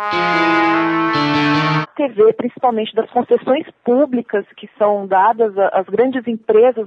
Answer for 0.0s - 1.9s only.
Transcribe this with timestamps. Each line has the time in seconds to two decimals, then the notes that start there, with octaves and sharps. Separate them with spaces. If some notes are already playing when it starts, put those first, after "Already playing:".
Already playing: G#3
0.13 F3
0.33 E3
0.74 A3
1.14 D3
1.35 D3
1.54 D#3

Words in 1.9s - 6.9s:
TV, principalmente das concessões públicas que são dadas às grandes empresas